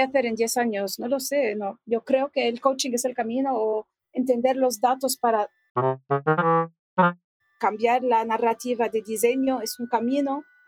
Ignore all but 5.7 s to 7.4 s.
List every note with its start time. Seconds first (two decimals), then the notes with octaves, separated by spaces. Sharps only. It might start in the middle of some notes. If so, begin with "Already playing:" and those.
5.76 B2
5.81 C3
6.10 C#3
6.27 D#3
6.38 F3
6.42 E3
6.98 F#3
7.02 F3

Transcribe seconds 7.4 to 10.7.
cambiar la narrativa de diseño es un camino,